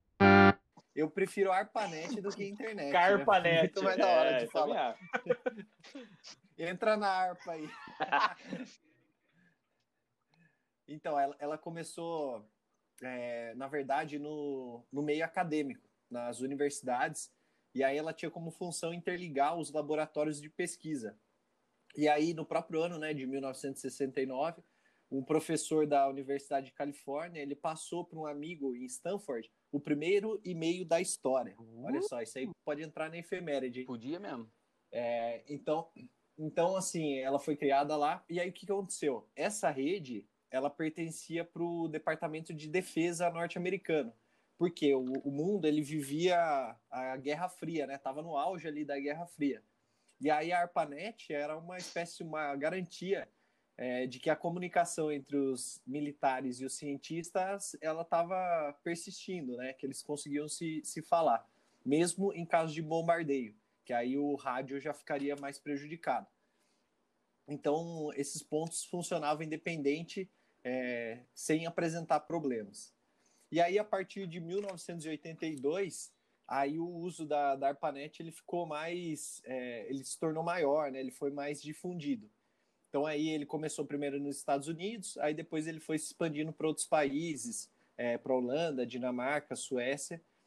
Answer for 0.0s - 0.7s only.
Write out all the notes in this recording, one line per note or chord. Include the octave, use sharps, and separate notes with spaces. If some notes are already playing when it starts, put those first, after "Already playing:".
G2 G3 D4 F4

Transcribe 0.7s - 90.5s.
eu prefiro ARPANET do que internet. né? Carpanet. Muito mais da hora É, de falar. Entra na harpa aí. então, ela, ela começou, é, na verdade, no, no meio acadêmico, nas universidades, e aí ela tinha como função interligar os laboratórios de pesquisa. E aí, no próprio ano né, de 1969, um professor da Universidade de Califórnia, ele passou para um amigo em Stanford o primeiro e-mail da história. Olha só, isso aí pode entrar na efeméride. Podia mesmo. É, então, então, assim, ela foi criada lá. E aí, o que, que aconteceu? Essa rede, ela pertencia para o Departamento de Defesa norte-americano. Porque o, o mundo, ele vivia a Guerra Fria, né? Tava no auge ali da Guerra Fria. E aí, a ARPANET era uma espécie, uma garantia é, de que a comunicação entre os militares e os cientistas, ela estava persistindo, né? Que eles conseguiam se, se falar, mesmo em caso de bombardeio que aí o rádio já ficaria mais prejudicado. Então, esses pontos funcionavam independente, é, sem apresentar problemas. E aí, a partir de 1982, aí o uso da, da ARPANET ele ficou mais, é, ele se tornou maior, né? Ele foi mais difundido. Então aí ele começou primeiro nos Estados Unidos, aí depois ele foi se expandindo para outros países, é, para Holanda, Dinamarca, Suécia.